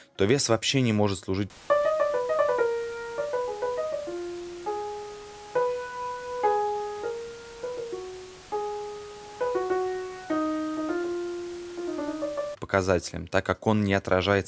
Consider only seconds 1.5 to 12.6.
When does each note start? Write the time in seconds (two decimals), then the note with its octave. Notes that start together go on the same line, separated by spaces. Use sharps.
1.70 D5
1.85 D#5
2.00 D5
2.14 B4
2.29 D#5
2.39 D5
2.49 B4
2.58 A#4
3.18 D5
3.33 B4
3.48 G#4
3.62 B4
3.77 D#5
3.92 D5
4.07 F4
4.66 G#4
5.55 B4
6.43 G#4
7.03 A#4
7.63 B4
7.77 A#4
7.92 F#4
8.52 G#4
9.41 B4
9.55 F#4
9.70 F#4
10.30 D#4
10.77 D#4
10.89 F4
11.04 F4
11.77 F4
11.87 D#4
11.98 D4
12.07 D#4
12.22 D5
12.37 D5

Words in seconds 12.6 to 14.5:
показателем, так как он не отражает